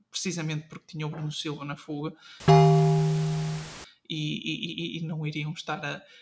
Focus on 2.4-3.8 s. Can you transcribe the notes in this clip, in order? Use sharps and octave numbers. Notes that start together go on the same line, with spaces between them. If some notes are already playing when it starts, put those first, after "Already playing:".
D#3 G4 F5 G#5